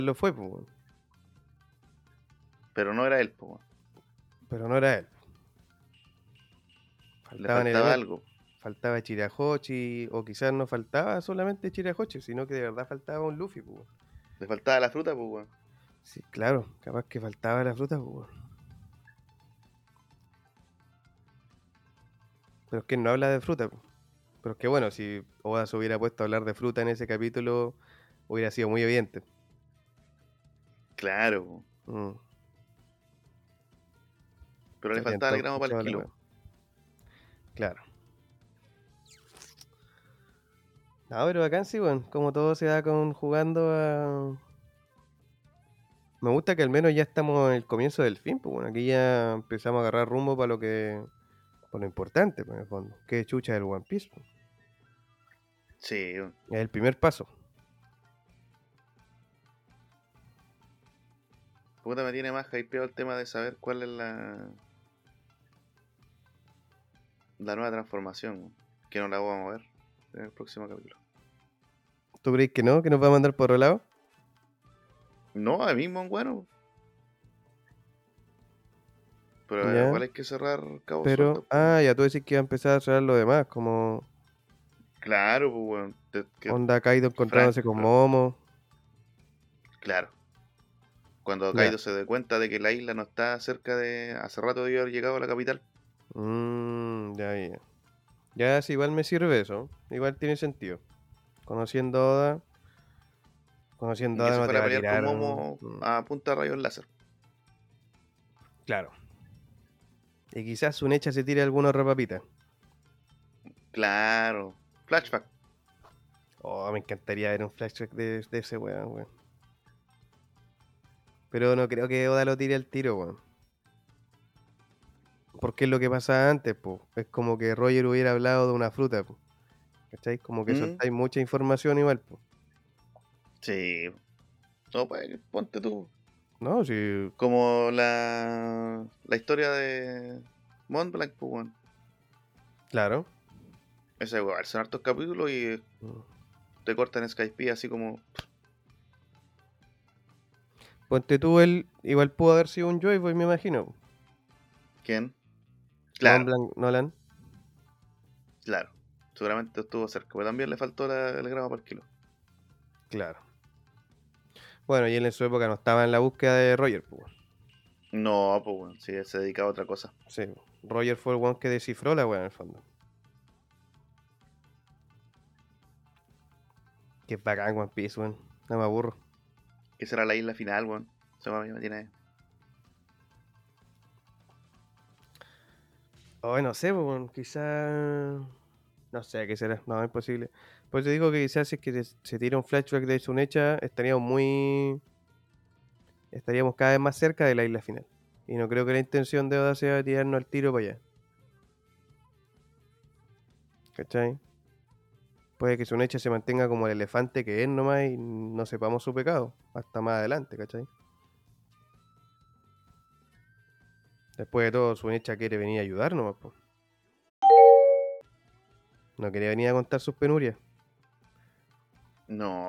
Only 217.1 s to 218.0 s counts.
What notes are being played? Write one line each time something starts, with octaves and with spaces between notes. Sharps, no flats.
G5
A#4
C#5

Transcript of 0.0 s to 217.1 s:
lo fue, pues, Pero no era él, pues, pero no era él. Le faltaba algo. Faltaba Chirahochi, o quizás no faltaba solamente Chirahochi, sino que de verdad faltaba un Luffy, pues. Le faltaba la fruta, pues. Sí, claro, capaz que faltaba la fruta, pues. Pero es que no habla de fruta. Pero es que bueno, si Oda se hubiera puesto a hablar de fruta en ese capítulo, hubiera sido muy evidente. Claro. Mm. pero le faltaba el gramo para el kilo. Claro. No, pero bacán sí, bueno, como todo se va con jugando a... Me gusta que al menos ya estamos en el comienzo del fin, pues bueno, aquí ya empezamos a agarrar rumbo para lo que... Para lo importante, pues, en el fondo. Es chucha del One Piece. pues. Sí. Es el primer paso. Puta, me tiene más hypeado el tema de saber cuál es la. La nueva transformación, que no la vamos a ver en el próximo capítulo. ¿Tú crees que no? ¿Que nos va a mandar por otro lado? No, a mismo, bueno. Pero Ya. igual hay que cerrar cabos Pero... sueltos, pues. Ah, ya tú decís que iba a empezar a cerrar lo demás, como... Claro, pues, weón. Que- Onda Kaido encontrándose con Momo. Claro. Cuando Ya. Kaido se dé cuenta de que la isla no está cerca de. Hace rato debió haber llegado a la capital. Mmm, ya, ya. Ya, sí, igual me sirve eso. Igual tiene sentido. Conociendo Oda. Conociendo Oda no te fuera a va a pelear con Momo mm, a punta de rayos láser. Claro. Y quizás un hecha se tire alguna otra papita. Claro. Flashback. Oh, me encantaría ver un flashback de, de ese weón, weón. Pero no creo que Oda lo tire al tiro, weón. Porque es lo que pasaba antes, po. Es como que Roger hubiera hablado de una fruta, po. ¿Cachai? Como que Mm. soltáis mucha información igual, po. Sí. No, pues, ponte tú. No, sí. Como la, la historia de Mont Blanc, pues. Claro. Ese igual, son hartos capítulos y Mm. te cortan Skype así como. Ponte tú, él igual pudo haber sido un Joy Boy, me imagino. ¿Quién? Claro. Claro, Nolan. claro. Seguramente estuvo cerca, pero también le faltó la- el gramo por kilo. Claro. Bueno, y él en su época no estaba en la búsqueda de Roger, pues. No, pues, weón, sí, se dedicaba a otra cosa. Sí. Roger fue el one que descifró la weá en el fondo. Qué bacán One Piece, weón. No me aburro. Esa era la isla final, weón. Se me tiene. Oh, no sé, pues, quizá. No sé qué será, no, es imposible. Pues te digo que quizás si es que se, tira un flashback de Sunecha, estaríamos muy. Estaríamos cada vez más cerca de la isla final. Y no creo que la intención de Oda sea tirarnos al tiro para allá. ¿Cachai? Puede que Sunecha se mantenga como el elefante que es nomás y no sepamos su pecado. Hasta más adelante, ¿cachai? Después de todo, Sunecha quiere venir a ayudarnos.